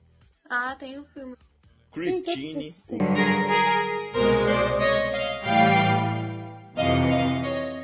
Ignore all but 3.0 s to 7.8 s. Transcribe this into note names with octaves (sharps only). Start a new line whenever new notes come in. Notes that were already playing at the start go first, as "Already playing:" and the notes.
Already playing: G2 D3 F#3
G#4 A#4
G#4 A#4
C2 B2 G#3 A#4 C5
C5 D5
C#5 D#5
D#5 F5
A2 E3 G3 F5 G5
F2 C3 E3 D#5 F5
D#5 F5
C#5 D#5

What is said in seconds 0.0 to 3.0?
Ah, tem um filme. Christine, todos têm.